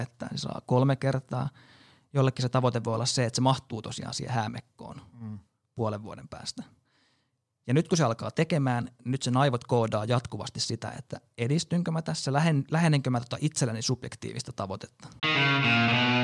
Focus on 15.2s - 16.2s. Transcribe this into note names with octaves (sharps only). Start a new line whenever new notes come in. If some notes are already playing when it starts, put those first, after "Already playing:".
D#3
C#3
A#2
A#2
B2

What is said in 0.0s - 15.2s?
että se saa kolme kertaa. Jollekin se tavoite voi olla se, että se mahtuu tosiaan siihen häämekkoon mm. puolen vuoden päästä. Ja nyt kun se alkaa tekemään, nyt se aivot koodaa jatkuvasti sitä, että edistynkö mä tässä, lähen, lähenenkö mä tota itselleni subjektiivista tavoitetta.